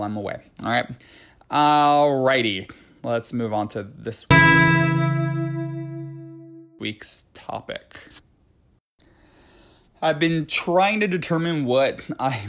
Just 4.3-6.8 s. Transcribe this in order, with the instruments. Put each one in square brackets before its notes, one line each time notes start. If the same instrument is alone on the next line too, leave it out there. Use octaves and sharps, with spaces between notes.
[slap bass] C#3 E3 [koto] E4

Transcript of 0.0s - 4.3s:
I'm away. All right. Alrighty. Let's move on to this